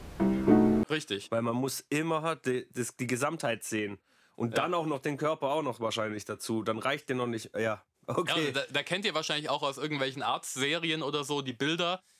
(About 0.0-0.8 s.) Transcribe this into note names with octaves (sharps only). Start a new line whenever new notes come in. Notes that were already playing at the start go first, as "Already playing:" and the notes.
C2
B2 A3 D#4 F#4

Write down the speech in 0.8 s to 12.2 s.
Richtig. Weil man muss immer die, die, die Gesamtheit sehen. Und ja. dann auch noch den Körper auch noch wahrscheinlich dazu. Dann reicht der noch nicht. Ja, okay. Ja, da, da, kennt ihr wahrscheinlich auch aus irgendwelchen Arztserien oder so die Bilder,